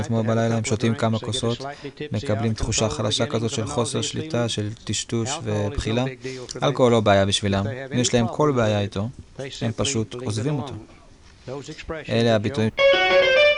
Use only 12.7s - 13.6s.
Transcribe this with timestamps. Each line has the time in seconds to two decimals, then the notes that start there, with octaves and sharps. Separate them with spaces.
12.79 C#5
12.93 F#4
13.10 C#5
13.22 C5
13.37 D5